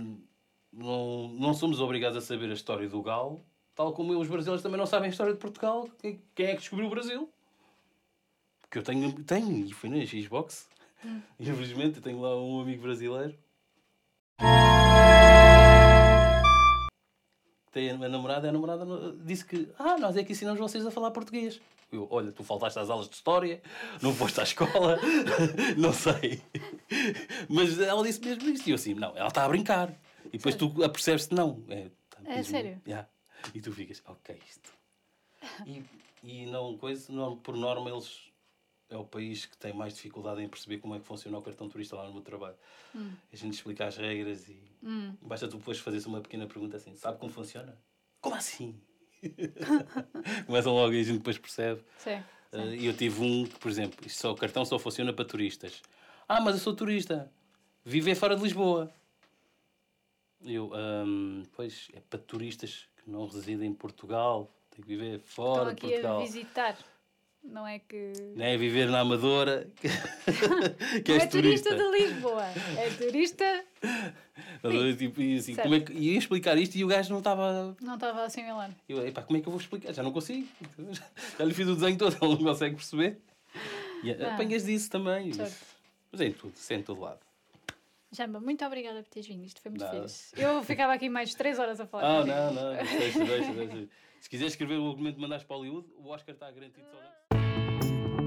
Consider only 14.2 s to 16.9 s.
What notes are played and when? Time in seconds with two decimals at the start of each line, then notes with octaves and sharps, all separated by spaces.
14.42 B1 A3 F4 A#5 G#6
14.91 E5
16.44 D6